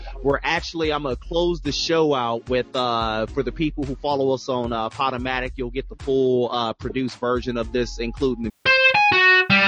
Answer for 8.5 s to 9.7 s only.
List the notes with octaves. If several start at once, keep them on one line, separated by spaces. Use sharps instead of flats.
C5
G#5
F#4
G3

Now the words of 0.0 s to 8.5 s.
we're actually, I'm gonna close the show out with, uh, for the people who follow us on, uh, Podomatic, you'll get the full, uh, produced version of this, including the